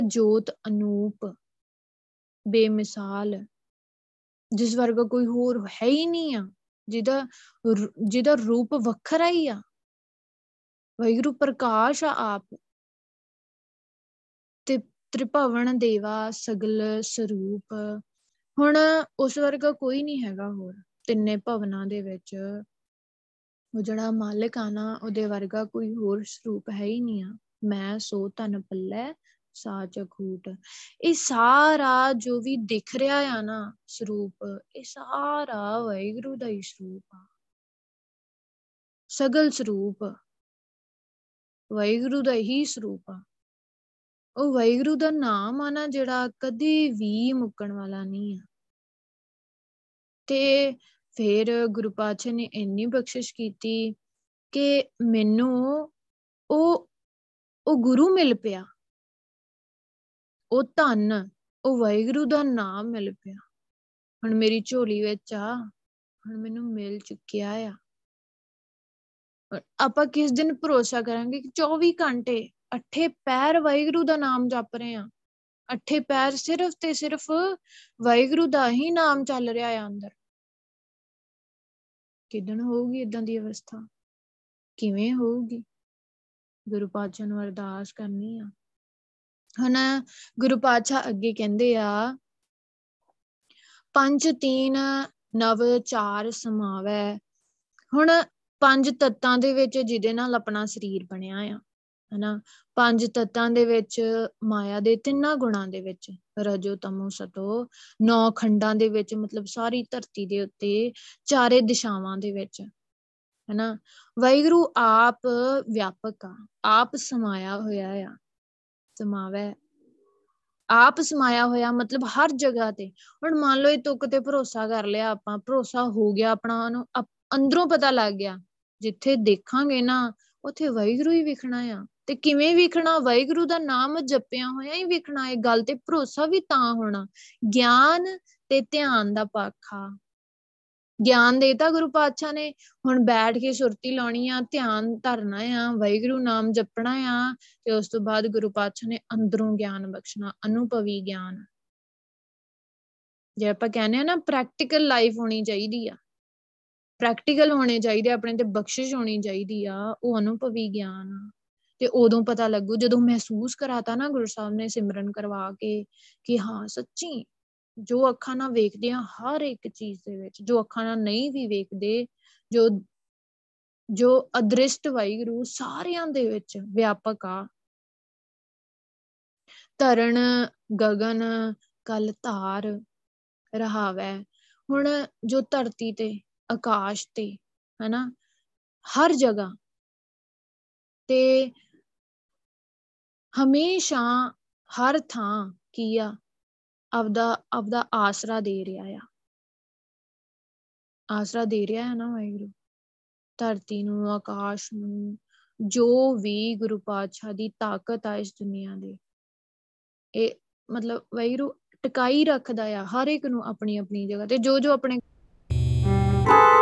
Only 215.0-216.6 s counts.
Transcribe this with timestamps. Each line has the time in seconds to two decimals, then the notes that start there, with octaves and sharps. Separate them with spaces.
215.50 D#2 G#2 B2
215.85 G3
216.26 G#4 A4 B4 C5 F#6 B6